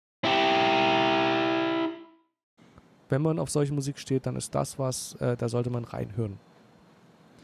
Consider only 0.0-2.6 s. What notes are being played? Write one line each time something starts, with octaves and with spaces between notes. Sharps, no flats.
E4 G4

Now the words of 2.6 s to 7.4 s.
Wenn man auf solche Musik steht, dann ist das was, äh, da sollte man reinhören.